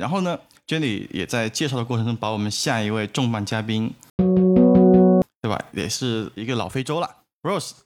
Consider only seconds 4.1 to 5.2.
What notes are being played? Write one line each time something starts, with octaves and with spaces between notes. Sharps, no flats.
F#3
F#3
B3
F#3
F#3